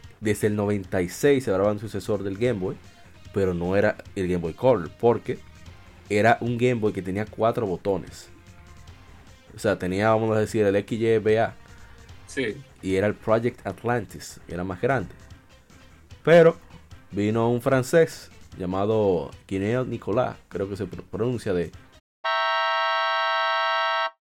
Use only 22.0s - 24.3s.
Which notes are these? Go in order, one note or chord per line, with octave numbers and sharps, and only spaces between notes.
E5 G5 A#5 C#6